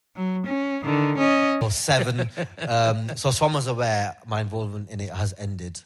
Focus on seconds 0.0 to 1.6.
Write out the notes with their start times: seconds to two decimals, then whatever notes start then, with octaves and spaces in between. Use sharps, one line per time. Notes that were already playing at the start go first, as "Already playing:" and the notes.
0.16 F#3
0.47 C#4
0.84 D3 D#3
1.18 C#4 D#5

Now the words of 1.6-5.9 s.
or seven. um, so as far as aware, my involvement in it has ended.